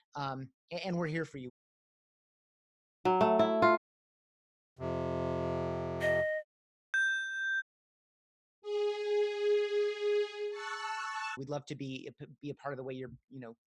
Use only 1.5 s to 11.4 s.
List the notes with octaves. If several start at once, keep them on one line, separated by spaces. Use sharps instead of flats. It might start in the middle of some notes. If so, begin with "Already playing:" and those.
F#3
A3
E4
F4
F2 C3
D#5
G6
G#4
A5 C#6 E6 F#6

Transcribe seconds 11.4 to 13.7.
We'd love to be be a part of the way you're you know